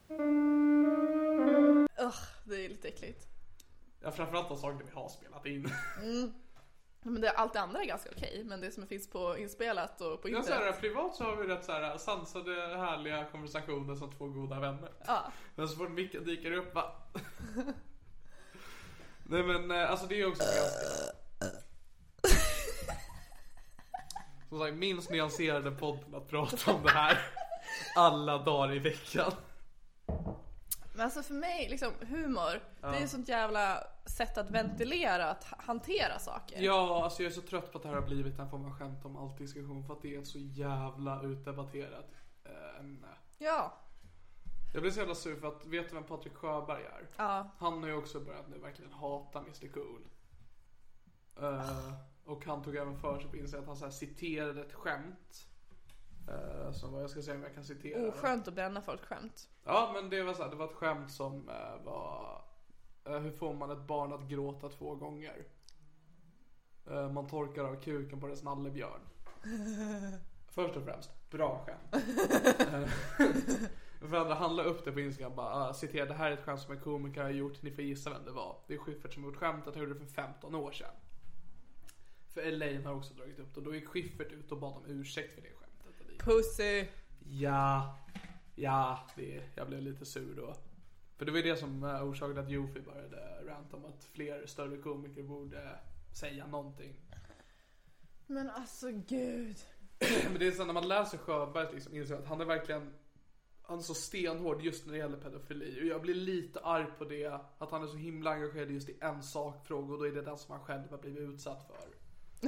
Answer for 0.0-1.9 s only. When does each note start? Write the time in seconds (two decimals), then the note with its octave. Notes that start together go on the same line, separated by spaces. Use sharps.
0.10 D#4
0.19 D4
0.83 D#4
1.39 C4
1.46 D4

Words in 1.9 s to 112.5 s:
Ugh, det är lite äckligt. Ja framförallt de saker vi har spelat in. Men det, allt det andra är ganska okej, men det som finns på inspelat och på Ja, så internet. här, privat så har vi rätt så här sansade, härliga konversationer som två goda vänner. Ja. Men så fort micken dyker upp va? Nej men eh, alltså det är också ganska... Som sagt, minst nyanserade podden att prata om det här alla dagar i veckan. Men alltså för mig, liksom humor, det är ett sånt jävla sätt att ventilera, att ha- hantera saker. Ja, alltså jag är så trött på att det här har blivit en form av skämt om allt diskussion för att det är ett så jävla utdebatterat eh, ämne. Ja. Jag blir så jävla sur för att, vet du vem Patrik Sjöberg är? Ja. Han har ju också börjat nu verkligen hata Mr Cool. Eh, och han tog även för sig på Instagram att han så här citerade ett skämt. Uh, som vad jag ska säga om jag kan citera. Oskönt att bränna folk skämt. Ja men det var så här, det var ett skämt som eh, var eh, Hur får man ett barn att gråta två gånger? Eh, man torkar av kuken på dess nallebjörn. Först och främst, bra skämt. Eh, För andra, han la upp det på Instagram bara, ah, citera det här är ett skämt som en komiker har gjort, ni får gissa vem det var. Det är Schyffert som har gjort skämtet, han gjorde det för 15 år sedan. För Elaine har också dragit upp det och då gick Schyffert ut och bad om ursäkt för det skämtet. Pussy. Ja, ja, det, jag blev lite sur då. För det var ju det som eh, orsakade att Jofi började ranta om att fler större komiker borde säga någonting. Men alltså gud. Men det är så när man läser Sjöberg liksom inser att han är verkligen han är så stenhård just när det gäller pedofili och jag blir lite arg på det att han är så himla engagerad just i en sakfråga och då är det den som han själv har blivit utsatt för.